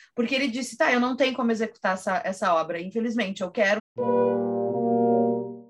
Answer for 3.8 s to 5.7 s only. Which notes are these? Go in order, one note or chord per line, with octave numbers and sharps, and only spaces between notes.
A#2 G3 A#3 B4
B2 G3 A#3
C#5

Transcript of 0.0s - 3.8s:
porque ele disse, tá, eu não tenho como executar essa, essa obra, infelizmente, eu quero,